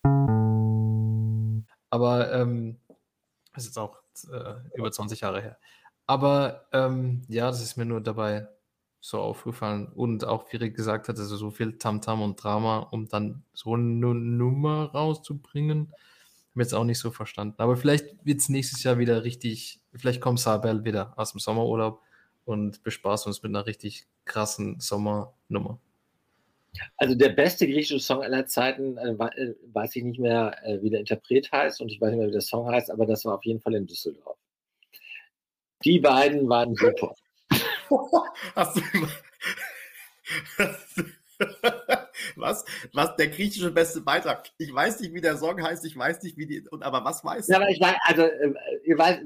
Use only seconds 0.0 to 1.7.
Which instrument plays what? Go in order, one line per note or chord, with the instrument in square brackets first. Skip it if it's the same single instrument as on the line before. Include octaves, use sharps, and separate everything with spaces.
[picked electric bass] C#3
A2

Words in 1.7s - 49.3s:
Aber ähm, das ist jetzt auch äh, über 20 Jahre her. Aber ähm, ja, das ist mir nur dabei so aufgefallen. Und auch, wie Rick gesagt hat, also so viel Tamtam -Tam und Drama, um dann so eine Nummer rauszubringen habe jetzt auch nicht so verstanden. Aber vielleicht wird es nächstes Jahr wieder richtig, vielleicht kommt Sabel wieder aus dem Sommerurlaub und bespaßt uns mit einer richtig krassen Sommernummer. Also der beste griechische Song aller Zeiten, äh, äh, weiß ich nicht mehr, äh, wie der Interpret heißt und ich weiß nicht mehr, wie der Song heißt, aber das war auf jeden Fall in Düsseldorf. Die beiden waren super. Hast du, was? Was? Der griechische beste Beitrag. Ich weiß nicht, wie der Song heißt, ich weiß nicht, wie die. Und, aber was weiß Ja, aber ich weiß, also, äh, ihr weißt,